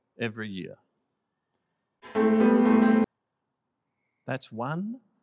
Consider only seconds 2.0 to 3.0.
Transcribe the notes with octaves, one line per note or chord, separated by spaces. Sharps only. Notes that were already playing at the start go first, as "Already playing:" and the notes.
A3 C4
G3 B3
A3 C4
C4